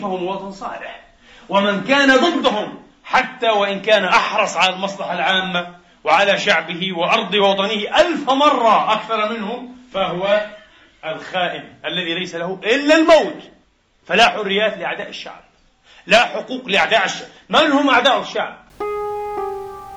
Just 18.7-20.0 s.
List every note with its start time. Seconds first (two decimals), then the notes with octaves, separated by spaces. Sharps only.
18.80 G#4
19.37 G4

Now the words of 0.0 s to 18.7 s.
فهو مواطن صالح ومن كان ضدهم حتى وإن كان أحرص على المصلحة العامة وعلى شعبه وأرض وطنه ألف مرة أكثر منهم فهو الخائن الذي ليس له إلا الموت فلا حريات لأعداء الشعب لا حقوق لأعداء الشعب من هم أعداء الشعب؟